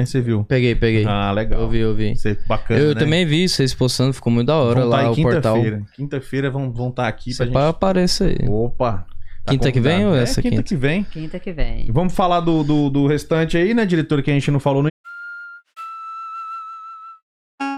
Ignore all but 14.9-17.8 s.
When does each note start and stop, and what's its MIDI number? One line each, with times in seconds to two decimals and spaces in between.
15.05 15.56 89
15.77 17.12 88
17.60 17.75 61